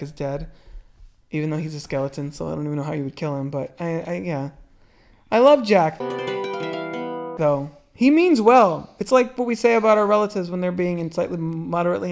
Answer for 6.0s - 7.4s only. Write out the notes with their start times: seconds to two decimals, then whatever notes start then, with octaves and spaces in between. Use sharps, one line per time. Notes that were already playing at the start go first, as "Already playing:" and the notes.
Already playing: C3 B3 G4 A4
6.10 D5
6.19 C5
6.27 G3 B4
6.44 G5
6.53 F5
6.60 E3 E5
6.73 F5
6.93 B3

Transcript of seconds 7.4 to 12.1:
though. He means well. It's like what we say about our relatives when they're being slightly moderately